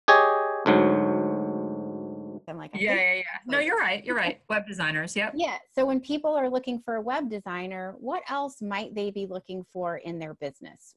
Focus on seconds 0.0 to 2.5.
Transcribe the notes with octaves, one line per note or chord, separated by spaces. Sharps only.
G4 G#4 C#5 D#5 G#5
D2 G#2 F#3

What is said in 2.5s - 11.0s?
I'm like, yeah, yeah, yeah. No, you're right. You're right. Web designers. Yep. Yeah. So when people are looking for a web designer, what else might they be looking for in their business?